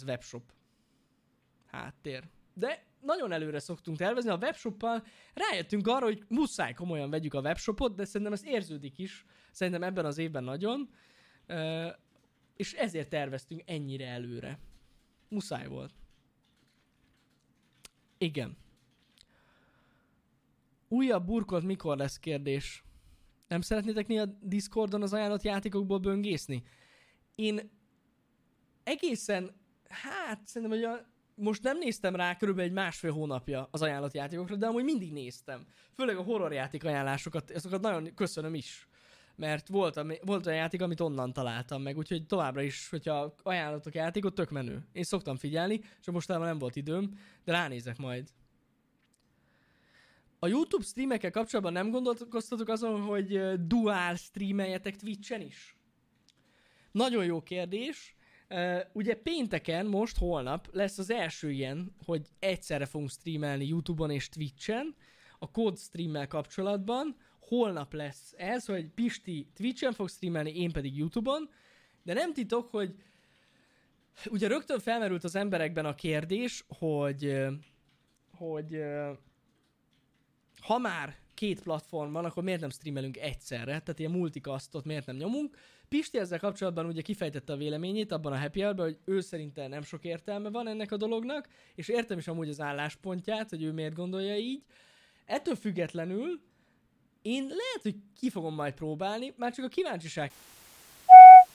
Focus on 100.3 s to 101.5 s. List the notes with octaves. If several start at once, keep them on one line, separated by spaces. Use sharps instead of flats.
F#5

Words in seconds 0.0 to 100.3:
webshop háttér. De nagyon előre szoktunk tervezni, a webshoppal rájöttünk arra, hogy muszáj komolyan vegyük a webshopot, de szerintem ez érződik is, szerintem ebben az évben nagyon, és ezért terveztünk ennyire előre. Muszáj volt. Igen. Újabb burkot mikor lesz kérdés? Nem szeretnétek mi a Discordon az ajánlott játékokból böngészni? Én egészen, hát szerintem, hogy a, most nem néztem rá körülbelül egy másfél hónapja az ajánlott játékokra, de amúgy mindig néztem. Főleg a horrorjáték ajánlásokat, azokat nagyon köszönöm is. Mert volt, ami, volt olyan játék, amit onnan találtam meg, úgyhogy továbbra is, hogyha ajánlatok játékot, tök menő. Én szoktam figyelni, és mostában nem volt időm, de ránézek majd. A YouTube streamekkel kapcsolatban nem gondolkoztatok azon, hogy dual streameljetek Twitch-en is? Nagyon jó kérdés. Uh, ugye pénteken, most, holnap lesz az első ilyen, hogy egyszerre fogunk streamelni YouTube-on és Twitch-en, a Code streammel kapcsolatban. Holnap lesz ez, hogy Pisti Twitch-en fog streamelni, én pedig YouTube-on, de nem titok, hogy ugye rögtön felmerült az emberekben a kérdés, hogy, hogy ha már két platform van, akkor miért nem streamelünk egyszerre? Tehát ilyen multicastot miért nem nyomunk? Pisti ezzel kapcsolatban ugye kifejtette a véleményét abban a happy hour hogy ő szerinte nem sok értelme van ennek a dolognak, és értem is amúgy az álláspontját, hogy ő miért gondolja így. Ettől függetlenül én lehet, hogy ki fogom majd próbálni, már csak a kíváncsiság